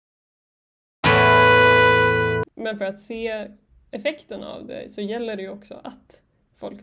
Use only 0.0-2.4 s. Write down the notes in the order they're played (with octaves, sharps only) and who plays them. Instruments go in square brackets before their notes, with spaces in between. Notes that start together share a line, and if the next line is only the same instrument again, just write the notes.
[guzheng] E2 A2 E3 [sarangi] B4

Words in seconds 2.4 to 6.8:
Men för att se effekten av det så gäller det ju också att folk